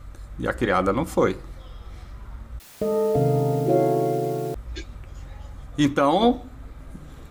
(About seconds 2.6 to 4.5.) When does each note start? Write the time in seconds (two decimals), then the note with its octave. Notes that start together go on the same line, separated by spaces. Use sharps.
2.81 G#3 A4 D#5
3.15 C3 D#3 C#4 A#4 F5
3.66 E4 F#4 A4 C#5 F5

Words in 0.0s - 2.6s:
E a criada não foi.